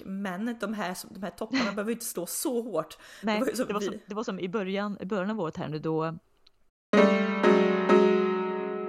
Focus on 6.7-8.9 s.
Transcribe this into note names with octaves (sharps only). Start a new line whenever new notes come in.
G#3
G3 A3
F#3 G#3
F#3 G#3